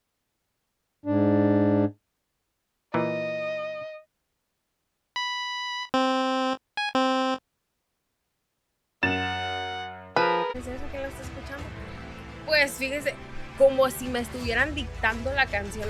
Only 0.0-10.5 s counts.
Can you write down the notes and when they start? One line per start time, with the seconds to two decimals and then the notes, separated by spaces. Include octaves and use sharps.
1.06 G#2 D4
2.94 A#2 E3 D#5
5.16 B5
5.94 C4
6.77 G#5
6.95 C4
9.03 F#2 F#5 A6 E7
10.16 F3 G#4 A#4 B4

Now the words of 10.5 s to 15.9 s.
es eso? ¿Quién la está escuchando? Pues fíjese, como si me estuvieran dictando la canción